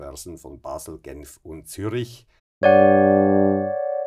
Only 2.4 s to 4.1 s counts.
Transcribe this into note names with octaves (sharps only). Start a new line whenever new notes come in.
G2 C#5 D5 F#5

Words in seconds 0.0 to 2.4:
Börsen von Basel, Genf und Zürich.